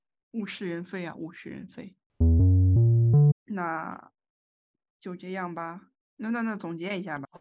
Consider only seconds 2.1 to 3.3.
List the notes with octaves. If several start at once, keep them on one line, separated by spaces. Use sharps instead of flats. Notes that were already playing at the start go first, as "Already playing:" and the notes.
E2
F#2
A#2
D3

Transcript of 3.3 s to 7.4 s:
那就这样吧，那那那总结一下吧。